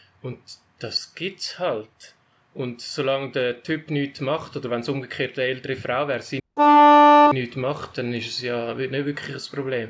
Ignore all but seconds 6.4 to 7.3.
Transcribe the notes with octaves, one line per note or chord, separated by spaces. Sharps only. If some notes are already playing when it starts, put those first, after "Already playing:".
D4